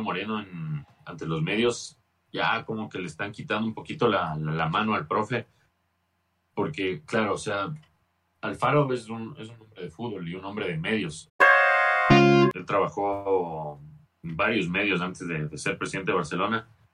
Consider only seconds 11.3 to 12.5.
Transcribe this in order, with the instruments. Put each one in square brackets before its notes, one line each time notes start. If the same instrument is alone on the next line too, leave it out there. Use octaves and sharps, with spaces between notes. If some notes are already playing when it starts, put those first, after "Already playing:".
[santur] C5 C#5 [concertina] D#5 F5 F#5
[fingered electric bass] C#3 G#3 C#4 [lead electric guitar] F4